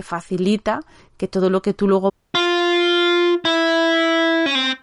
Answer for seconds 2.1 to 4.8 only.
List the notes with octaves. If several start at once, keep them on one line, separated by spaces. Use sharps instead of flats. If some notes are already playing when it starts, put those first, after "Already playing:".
F4
E4
C#4
C4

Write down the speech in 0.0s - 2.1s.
facilita que todo lo que tú luego